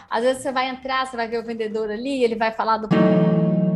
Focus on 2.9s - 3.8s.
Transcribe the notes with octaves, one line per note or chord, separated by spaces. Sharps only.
E3 F#3 A3 D#4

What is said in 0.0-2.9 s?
Às vezes você vai entrar, você vai ver o vendedor ali, ele vai falar do